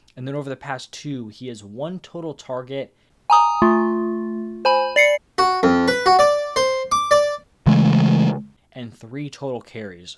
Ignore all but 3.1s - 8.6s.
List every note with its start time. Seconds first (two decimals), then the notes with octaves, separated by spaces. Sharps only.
3.30 G#5 A#5 D#6
3.62 A3 F4
4.65 C5 G#5 B5
4.96 D5 C7 C#7
5.38 F#4
5.63 F2
5.88 B4
6.06 F#4
6.19 D5
6.56 C5
6.92 D6
7.11 D5
7.67 C#3 E3 G#3 A3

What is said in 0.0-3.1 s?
And then over the past two, he has one total target